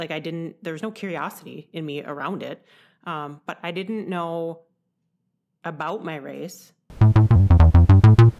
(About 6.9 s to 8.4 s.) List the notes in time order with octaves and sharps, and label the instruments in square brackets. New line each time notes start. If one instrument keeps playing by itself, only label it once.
[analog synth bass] A2
A2
A#2
F2
G2
F2
E2
F2
G2
A2
A#2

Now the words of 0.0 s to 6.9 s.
Like, I didn't, there was no curiosity in me around it. Um, but I didn't know about my race,